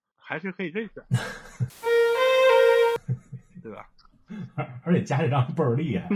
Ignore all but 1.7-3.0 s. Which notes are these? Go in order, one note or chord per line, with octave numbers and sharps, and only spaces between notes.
A#4
C5
A#4